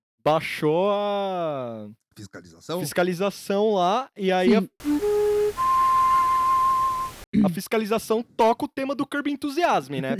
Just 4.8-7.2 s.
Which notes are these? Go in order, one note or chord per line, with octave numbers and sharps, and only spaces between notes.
D4
G#4
C6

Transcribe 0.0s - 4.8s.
baixou a Fiscalização? fiscalização lá, e aí a,